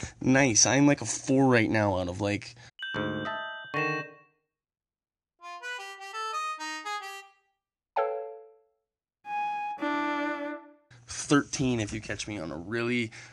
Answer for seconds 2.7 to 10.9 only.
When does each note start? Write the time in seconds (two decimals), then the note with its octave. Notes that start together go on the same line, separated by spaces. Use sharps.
2.79 G6 F#7
2.94 D2 G#2
3.25 D#5 E5 A5
3.74 D3 D#3 C#6 A#6 E7
5.42 F4
5.62 B4
5.79 G4
6.00 G4
6.13 A4
6.33 D#5
6.59 D#4
6.85 G#4
7.02 G4
7.96 A4 B4 C#5 F5 G5 A5
9.27 G#5
9.80 D4 E4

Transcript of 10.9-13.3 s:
13 if you catch me on a really